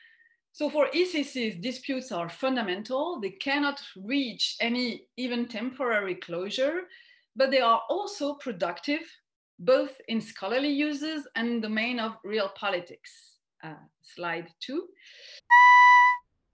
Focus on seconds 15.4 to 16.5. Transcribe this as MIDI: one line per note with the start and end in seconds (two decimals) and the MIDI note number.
15.51 16.12 83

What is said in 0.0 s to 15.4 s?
So for ECCs, disputes are fundamental. They cannot reach any even temporary closure but they are also productive, both in scholarly uses and in the domain of real politics. Uh, slide two.